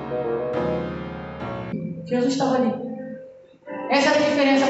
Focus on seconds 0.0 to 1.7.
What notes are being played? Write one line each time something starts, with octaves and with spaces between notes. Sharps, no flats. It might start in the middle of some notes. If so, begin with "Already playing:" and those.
Already playing: D2 C#3 F#3 A#3 D#4
B2
A#2
B2
D#2 C#3 F3 G#3 C4
B1 A2 F#3